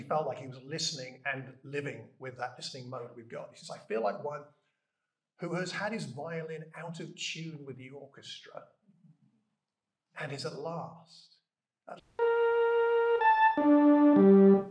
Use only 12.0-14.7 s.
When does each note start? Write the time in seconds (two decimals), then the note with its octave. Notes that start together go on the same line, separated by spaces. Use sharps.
12.19 A#4
13.21 A5
13.57 D4
14.16 G3